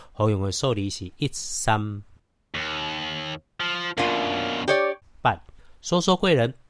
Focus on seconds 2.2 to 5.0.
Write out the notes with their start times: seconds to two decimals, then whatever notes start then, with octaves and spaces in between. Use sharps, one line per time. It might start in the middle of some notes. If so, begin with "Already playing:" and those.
2.55 D#2
3.60 F3
3.98 F#2 B2 A#3 D4 F4
4.68 G4 C#5 D5